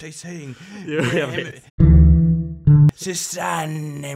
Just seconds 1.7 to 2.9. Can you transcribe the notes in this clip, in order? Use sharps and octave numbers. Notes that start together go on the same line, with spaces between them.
D2 D3 E3
D3